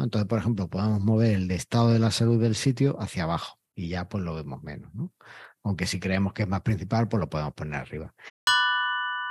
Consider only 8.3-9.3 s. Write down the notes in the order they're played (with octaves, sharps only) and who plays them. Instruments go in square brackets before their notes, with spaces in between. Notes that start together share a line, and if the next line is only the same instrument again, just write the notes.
[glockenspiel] B5 D6 F#6 A6 F#7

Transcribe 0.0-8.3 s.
Entonces, por ejemplo, podemos mover el de estado de la salud del sitio hacia abajo y ya pues lo vemos menos, ¿no? Aunque si creemos que es más principal, pues lo podemos poner arriba.